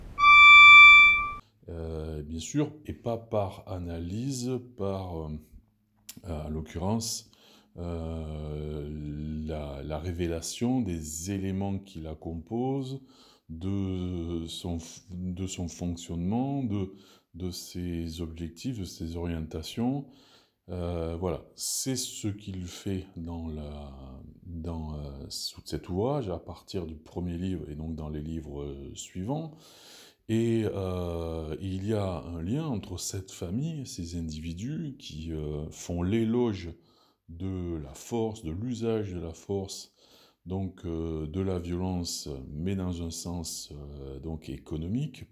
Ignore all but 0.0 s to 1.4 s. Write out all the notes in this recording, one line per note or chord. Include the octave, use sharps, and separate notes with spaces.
D6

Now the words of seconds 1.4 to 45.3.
euh, bien sûr, et pas par analyse, par, en l'occurrence, la, révélation des éléments qui la composent, de son, de son fonctionnement, de, de ses objectifs, de ses orientations, euh, voilà, c'est ce qu'il fait dans, la, dans euh, cet ouvrage, à partir du premier livre et donc dans les livres euh, suivants. Et il y a un lien entre cette famille, ces individus qui font l'éloge de la force, de l'usage de la force, donc de la violence, mais dans un sens donc économique,